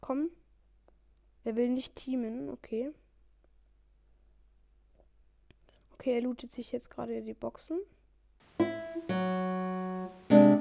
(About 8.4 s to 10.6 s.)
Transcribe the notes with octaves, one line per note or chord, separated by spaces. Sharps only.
E4
F#3
C3 G#3 D4